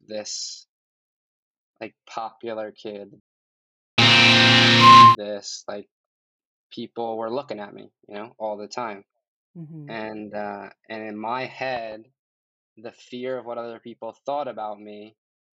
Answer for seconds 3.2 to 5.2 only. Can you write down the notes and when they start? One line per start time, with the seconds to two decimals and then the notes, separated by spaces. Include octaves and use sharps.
3.99 A#2 C4
4.81 C6